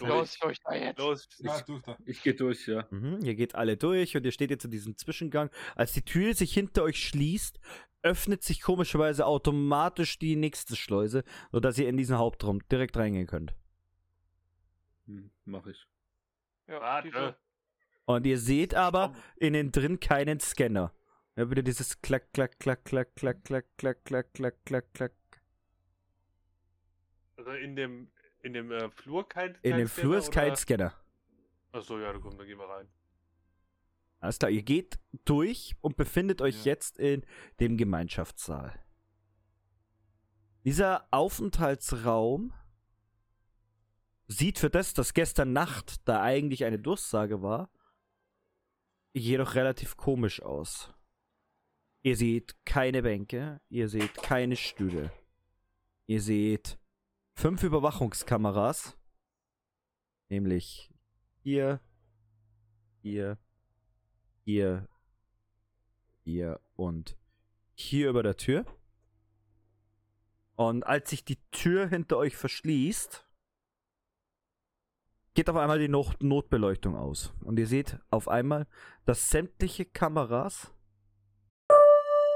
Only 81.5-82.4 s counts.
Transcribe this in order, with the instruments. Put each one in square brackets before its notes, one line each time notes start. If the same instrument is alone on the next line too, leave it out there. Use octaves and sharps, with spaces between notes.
[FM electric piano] D5